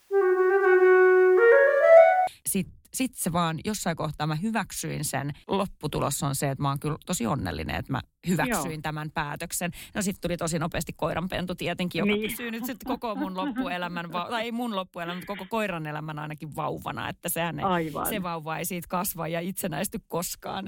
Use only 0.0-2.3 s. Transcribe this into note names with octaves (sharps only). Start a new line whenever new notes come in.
G4
F#4
F#4
G4
G4
F#4
F#4
A#4
C#5
D5
E5
F#5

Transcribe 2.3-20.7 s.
Sitten sitten se vaan jossain kohtaa mä hyväksyin sen. Lopputulos on se, että mä oon kyllä tosi onnellinen, että mä hyväksyin Joo. tämän päätöksen. No sitten tuli tosi nopeasti koiranpentu tietenkin, joka niin. pysyy nyt sitten koko mun loppuelämän, tai ei mun loppuelämän, mutta koko koiran elämän ainakin vauvana, että sehän ei, Aivan. se vauva ei siitä kasva ja itsenäisty koskaan.